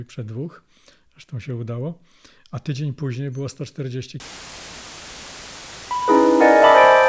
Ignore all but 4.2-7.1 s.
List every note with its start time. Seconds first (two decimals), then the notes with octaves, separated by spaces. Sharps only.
5.91 B5
6.08 C#4 D#4 E4 G#4 B4
6.40 A#4 D5 D#5 F#5 G#5 A6
6.62 D#5 E5 A5 B5 D6 D#6
6.75 C5 G#5 A6 D7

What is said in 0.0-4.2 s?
przed dwóch. Zresztą się udało. A tydzień później było 140